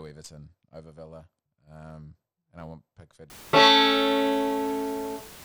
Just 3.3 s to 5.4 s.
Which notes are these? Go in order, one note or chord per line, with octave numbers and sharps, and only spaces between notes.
A3 C#4